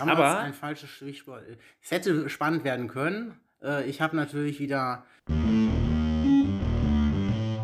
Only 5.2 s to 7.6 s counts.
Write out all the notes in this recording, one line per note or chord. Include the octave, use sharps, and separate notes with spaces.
D#2
A2
D#1
D#2
C#4
G2
D#1
D2
G2
A2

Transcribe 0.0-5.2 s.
Haben Aber- wir ein falsches Sprichwort. Es hätte spannend werden können. Äh, Ich habe natürlich wieder